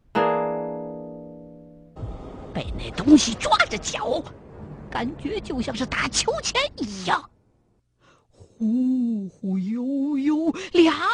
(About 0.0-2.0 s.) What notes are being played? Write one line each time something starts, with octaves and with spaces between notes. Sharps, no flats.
E3 A#3 D4 G#4